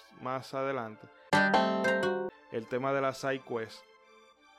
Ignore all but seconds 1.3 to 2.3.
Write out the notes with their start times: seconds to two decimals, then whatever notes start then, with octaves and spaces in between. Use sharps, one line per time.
1.33 G3 D4 G4 D#5
1.54 A3 C4
1.84 C5 A#5
2.03 F#4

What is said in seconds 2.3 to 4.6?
El tema de las side quests.